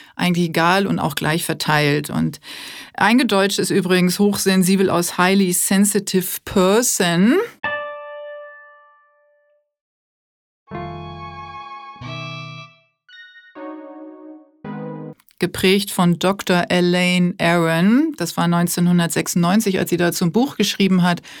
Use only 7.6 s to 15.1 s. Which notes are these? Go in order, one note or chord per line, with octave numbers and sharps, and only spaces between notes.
D5 A5
F1 D#3 G3 A3 F4 G#5 C#6
B2 D#3 E5 D6
F#6 A#6
D4 D#4 F#4 C#5
D#3 G#3 B3 C4 B4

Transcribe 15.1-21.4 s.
geprägt von Dr. Elaine Aaron. Das war 1996, als sie dazu ein Buch geschrieben hat